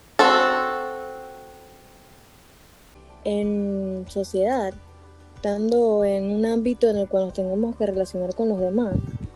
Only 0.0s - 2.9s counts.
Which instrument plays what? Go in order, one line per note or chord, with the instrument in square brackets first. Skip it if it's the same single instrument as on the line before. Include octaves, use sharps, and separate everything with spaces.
[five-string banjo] C4 F#4 A4